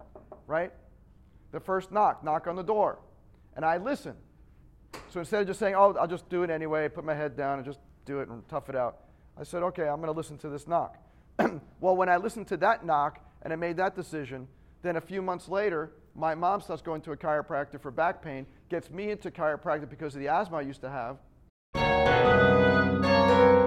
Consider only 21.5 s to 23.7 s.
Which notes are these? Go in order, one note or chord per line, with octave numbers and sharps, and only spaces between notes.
D2 A#2 D#3 F#3 C#5
F2 B2 D3 F#4 B4
C2 F#2 C3 D#3 E3 B4 D#6
F3 A#3 D4 C#5
C4 A#4 B4